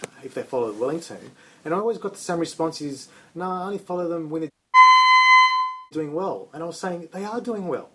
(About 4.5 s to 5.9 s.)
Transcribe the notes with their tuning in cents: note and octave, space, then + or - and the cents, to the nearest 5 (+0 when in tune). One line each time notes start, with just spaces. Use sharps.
C6 -40